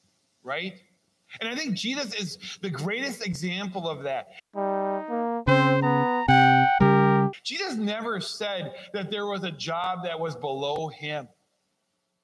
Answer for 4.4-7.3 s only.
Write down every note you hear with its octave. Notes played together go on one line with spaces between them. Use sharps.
G3 D#4
A#3
C#3 C4 C5
B3 A#5
C3 F#5 G5
C#3 G3 G4 A#4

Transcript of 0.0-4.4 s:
right? And I think Jesus is the greatest example of that.